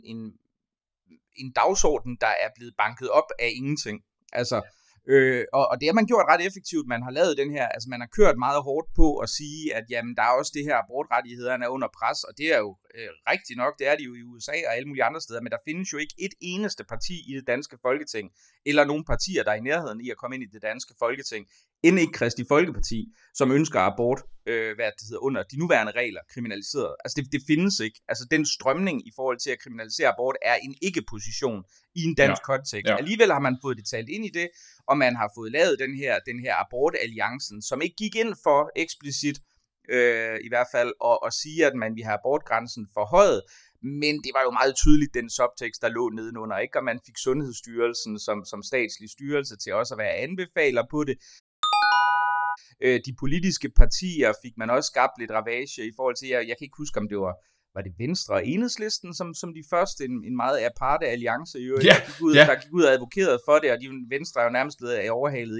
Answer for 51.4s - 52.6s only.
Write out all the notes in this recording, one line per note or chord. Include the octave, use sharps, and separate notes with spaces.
D#6
G#5
F#6
B5